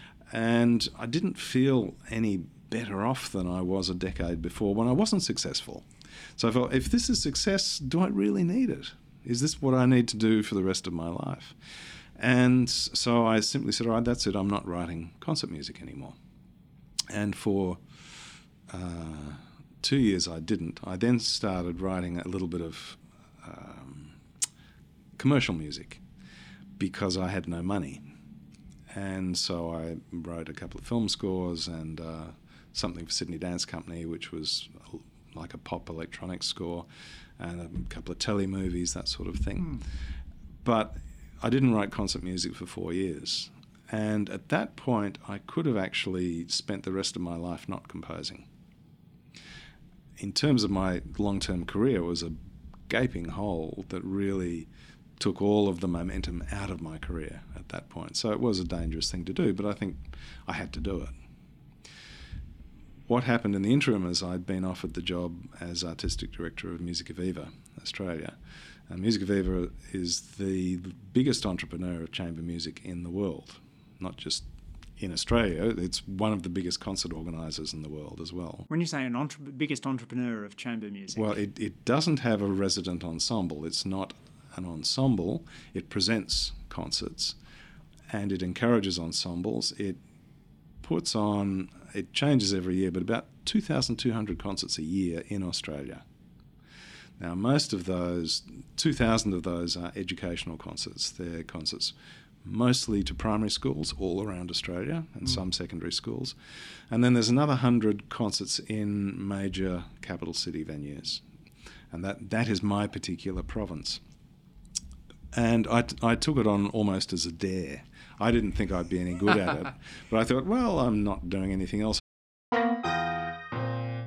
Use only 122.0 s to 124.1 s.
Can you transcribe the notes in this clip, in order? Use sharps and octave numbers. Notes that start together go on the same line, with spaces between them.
A#3 B3 B5 C#6 A#6
E2 F4 G5 D#6 G6 A#6
A#2 C4